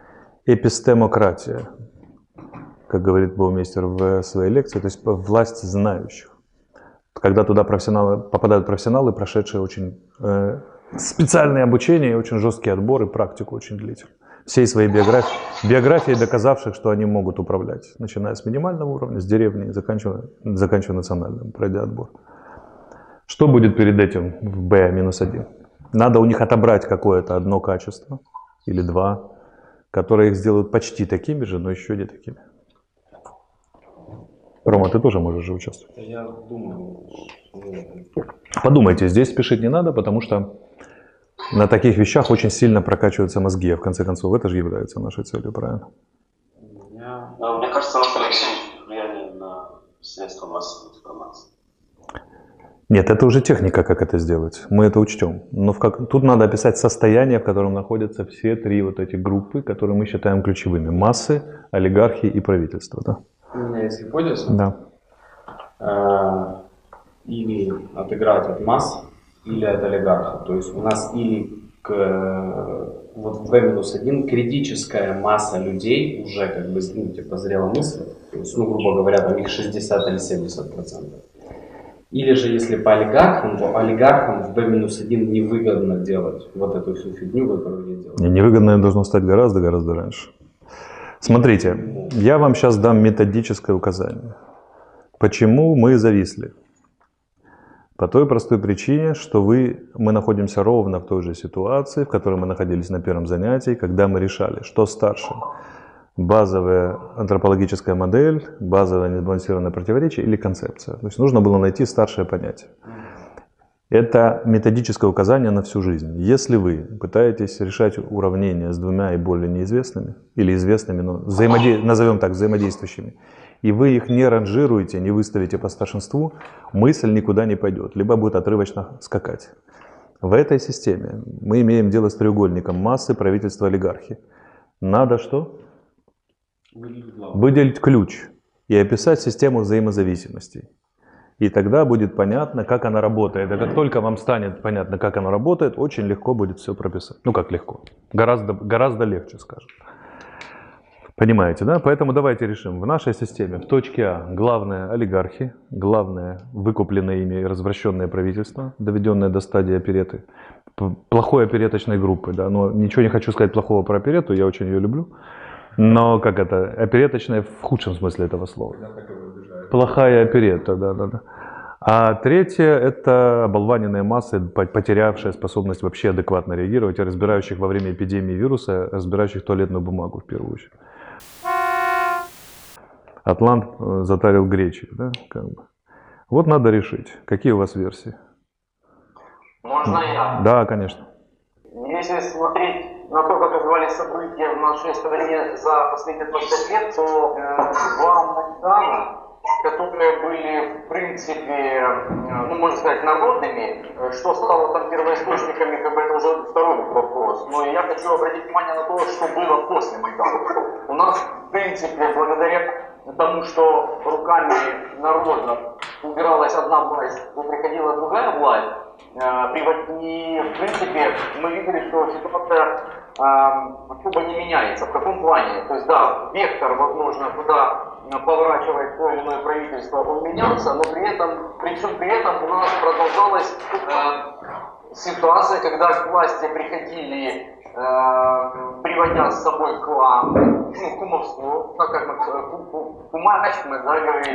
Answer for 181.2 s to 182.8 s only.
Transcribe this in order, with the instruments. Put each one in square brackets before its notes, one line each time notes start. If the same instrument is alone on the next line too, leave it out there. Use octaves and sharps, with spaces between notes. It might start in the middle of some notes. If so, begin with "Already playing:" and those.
[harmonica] F4 F#4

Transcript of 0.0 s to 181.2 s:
Эпистемократия. Как говорит Баумейстер в своей лекции, то есть власть знающих. Когда туда профессионалы, попадают профессионалы, прошедшие очень э, специальное обучение, очень жесткий отбор и практику очень длительную. Всей своей биографии, биографии доказавших, что они могут управлять, начиная с минимального уровня, с деревни, заканчивая, заканчивая национальным, пройдя отбор. Что будет перед этим в B-1? Надо у них отобрать какое-то одно качество или два, которые их сделают почти такими же, но еще не такими. Рома, ты тоже можешь же участвовать. Я думаю. Подумайте, здесь спешить не надо, потому что на таких вещах очень сильно прокачиваются мозги, а в конце концов это же является нашей целью, правильно? Я... Ну, мне кажется, Анатолий Алексеевич влияние на средства массовой информации. Нет, это уже техника, как это сделать. Мы это учтем. Но в как... тут надо описать состояние, в котором находятся все три вот эти группы, которые мы считаем ключевыми. Массы, олигархи и правительство. Да? У меня есть гипотеза. Да. Э, или отыграть от масс, или от олигархов. То есть у нас или к, вот в V-1 критическая масса людей уже как бы ну, типа зрела мысль. То есть, ну, грубо говоря, там их 60 или 70 процентов. Или же, если по олигархам, то олигархам в B-1 невыгодно делать вот эту всю фигню, которую они делают. Невыгодно должно стать гораздо-гораздо раньше. Смотрите, я вам сейчас дам методическое указание. Почему мы зависли? По той простой причине, что вы, мы находимся ровно в той же ситуации, в которой мы находились на первом занятии, когда мы решали, что старше базовая антропологическая модель, базовое несбалансированное противоречие или концепция. То есть нужно было найти старшее понятие. Это методическое указание на всю жизнь. Если вы пытаетесь решать уравнения с двумя и более неизвестными, или известными, но взаимоде... назовем так, взаимодействующими, и вы их не ранжируете, не выставите по старшинству, мысль никуда не пойдет, либо будет отрывочно скакать. В этой системе мы имеем дело с треугольником массы, правительства, олигархи. Надо что? Выделить ключ и описать систему взаимозависимостей. И тогда будет понятно, как она работает. А как только вам станет понятно, как она работает, очень легко будет все прописать. Ну как легко? Гораздо, гораздо легче, скажем. Понимаете, да? Поэтому давайте решим. В нашей системе в точке А главное олигархи, главное выкупленное ими и развращенное правительство, доведенное до стадии опереты, плохой опереточной группы. Да? Но ничего не хочу сказать плохого про оперету, я очень ее люблю. Но как это, опереточная в худшем смысле этого слова. Плохая оперета, да, да, да. А третье– это оболваненные массы, потерявшие способность вообще адекватно реагировать, и разбирающих во время эпидемии вируса, разбирающих туалетную бумагу в первую очередь.